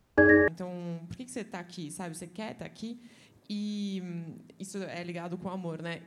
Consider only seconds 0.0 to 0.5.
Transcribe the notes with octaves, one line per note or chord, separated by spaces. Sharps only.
D#4 G#4 D5 G#6
A#6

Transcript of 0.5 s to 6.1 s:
Então, por que, que você está aqui, sabe? Você quer estar tá aqui e hum, isso é ligado com amor, né?